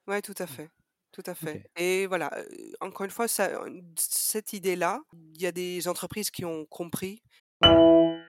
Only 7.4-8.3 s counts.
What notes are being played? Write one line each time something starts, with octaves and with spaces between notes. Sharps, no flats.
E3 F#7